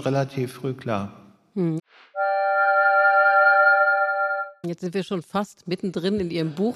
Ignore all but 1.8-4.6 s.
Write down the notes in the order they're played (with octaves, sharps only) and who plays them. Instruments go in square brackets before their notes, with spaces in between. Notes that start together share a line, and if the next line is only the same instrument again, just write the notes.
[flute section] D5 G5 F6